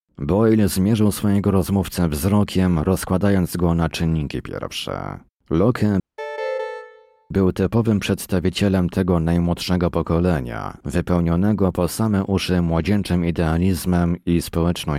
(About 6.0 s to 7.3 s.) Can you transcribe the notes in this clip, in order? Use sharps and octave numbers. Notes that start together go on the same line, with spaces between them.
A4 D5
A4 C5
B4
A4